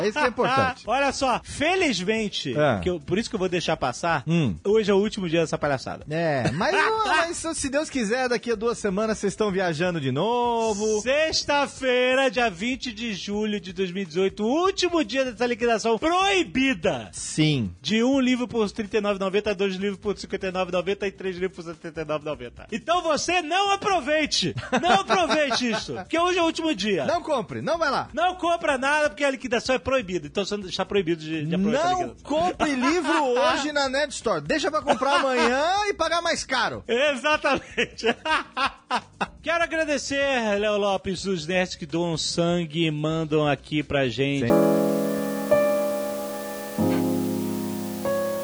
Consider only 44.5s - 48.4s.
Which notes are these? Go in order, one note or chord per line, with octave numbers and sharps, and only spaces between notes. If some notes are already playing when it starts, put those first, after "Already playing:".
Already playing: E3 G#3 C#4 E4 D5
D5
G#2 F3 G#3 C4
C#5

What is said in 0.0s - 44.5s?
É isso que é importante. Olha só, felizmente, É. que eu- por isso que eu vou deixar passar, Hum. hoje é o último dia dessa palhaçada. É, mas, mas se Deus quiser, daqui a duas semanas vocês estão viajando de novo. Sexta-feira, dia 20 de julho de 2018, último dia dessa liquidação proibida. Sim. De um livro por R$ 39,90, dois livros por R$ 59,90 e três livros por R$ 79,90. Então você não aproveite! Não aproveite isso! Porque hoje é o último dia. Não compre, não vai lá. Não compra nada porque a liquidação é proibida. Então você está proibido de, de aproveitar Não compre livro hoje na Nerd Store. Deixa pra comprar amanhã e pagar mais caro. Exatamente. Quero agradecer, Léo Lopes, os nerds que doam sangue e mandam aqui pra gente as